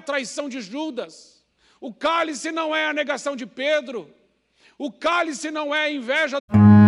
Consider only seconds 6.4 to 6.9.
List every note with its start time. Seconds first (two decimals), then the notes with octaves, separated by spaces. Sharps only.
6.53 G#2 G#3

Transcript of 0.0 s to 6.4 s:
traição de Judas. O cálice não é a negação de Pedro. O cálice não é a inveja